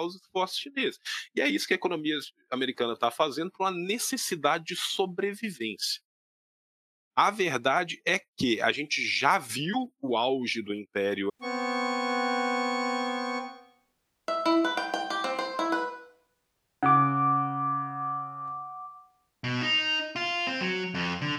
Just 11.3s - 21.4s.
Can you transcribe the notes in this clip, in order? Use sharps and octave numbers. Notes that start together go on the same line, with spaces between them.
B3 C4 C#6
E5
E4
B4
G5
G5
G4
C4
C5
E4
B4
C#3 F#5 D6
B2
D#4
F4
C4
F#3
F2
D3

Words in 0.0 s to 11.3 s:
os esforços chineses. E é isso que a economia americana está fazendo por uma necessidade de sobrevivência. A verdade é que a gente já viu o auge do Império